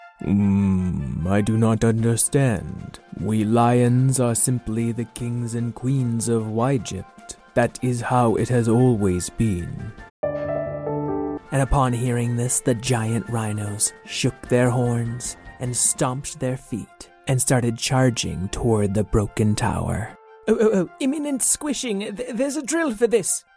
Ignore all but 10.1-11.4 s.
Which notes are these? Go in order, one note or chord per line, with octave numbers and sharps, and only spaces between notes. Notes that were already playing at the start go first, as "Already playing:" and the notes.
D2 D5
D2 E5
D5
D2
D3 A4
D2 G4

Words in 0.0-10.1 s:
Hmm, I do not understand. We lions are simply the kings and queens of Egypt. That is how it has always been.